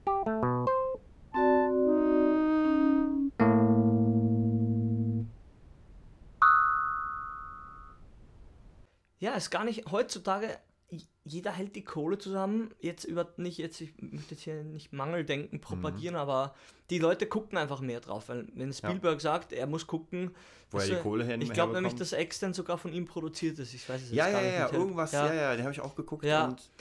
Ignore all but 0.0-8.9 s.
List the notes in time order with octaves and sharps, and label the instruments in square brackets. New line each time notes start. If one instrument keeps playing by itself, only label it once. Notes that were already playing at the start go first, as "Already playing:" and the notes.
[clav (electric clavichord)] G4
A3
B2
C5
[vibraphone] C4 F#4 D5 [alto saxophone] A5
[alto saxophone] D#4
[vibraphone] C#4
[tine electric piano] A2 A#3
[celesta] C#6 D#6 E6 F#6